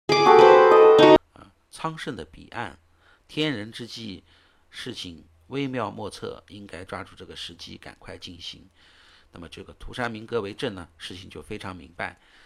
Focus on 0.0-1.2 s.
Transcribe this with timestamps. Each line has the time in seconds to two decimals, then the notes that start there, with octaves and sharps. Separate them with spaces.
0.09 G#4 D6
0.26 F#4 G4 A4
0.39 B4 C5
0.71 A4 D#5
0.99 D#4 F#4